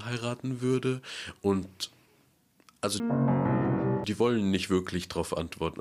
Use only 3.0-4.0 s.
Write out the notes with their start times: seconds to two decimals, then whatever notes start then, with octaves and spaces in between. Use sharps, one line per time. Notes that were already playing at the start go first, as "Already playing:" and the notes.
Already playing: A#3
3.10 F#1
3.28 F#2
3.45 C2
3.62 B2
3.79 G3